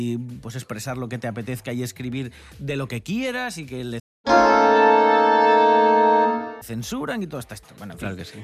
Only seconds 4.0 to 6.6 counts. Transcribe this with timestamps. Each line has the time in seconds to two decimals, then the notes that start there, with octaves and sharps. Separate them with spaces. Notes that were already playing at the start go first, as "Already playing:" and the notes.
4.27 A3 A#3 C#4 D#4 F4 A4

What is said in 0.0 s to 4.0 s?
pues expresar lo que te apetezca y escribir de lo que quieras y que le